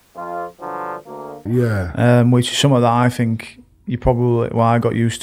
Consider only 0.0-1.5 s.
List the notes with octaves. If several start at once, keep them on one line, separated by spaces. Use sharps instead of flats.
F2 F4
G2 D3 F3 F#3
D2 A#3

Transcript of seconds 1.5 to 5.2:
Yeah, Um, which is some of that I think you probably well I got used